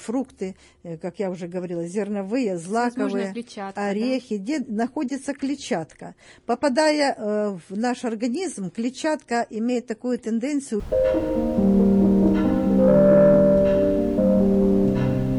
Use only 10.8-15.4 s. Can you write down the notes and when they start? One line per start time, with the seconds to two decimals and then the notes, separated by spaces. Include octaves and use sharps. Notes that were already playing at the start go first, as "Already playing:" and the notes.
10.92 A#4 C5 D#5
11.14 D#4
11.35 A#3
11.57 G3
11.79 A#4
12.01 D#4
12.22 D#4
12.44 C4
12.66 G3 A#4
12.78 C5
12.88 D#3 A#4 D5
13.09 D#4
13.31 C4
13.53 G4
13.75 D4
13.96 A#3
14.18 G3 C5 D#5
14.40 G4
14.62 D4
14.84 C3
15.06 C4